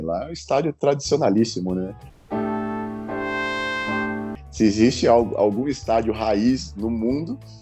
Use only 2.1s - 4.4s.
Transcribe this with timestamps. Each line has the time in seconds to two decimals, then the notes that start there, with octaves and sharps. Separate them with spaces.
2.31 A2 A3 D4 G4 A4
3.08 A2 A3 D4 G4 C5
3.87 A2 A3 D4 G4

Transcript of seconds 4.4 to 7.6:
Se existe algum estádio raiz no mundo,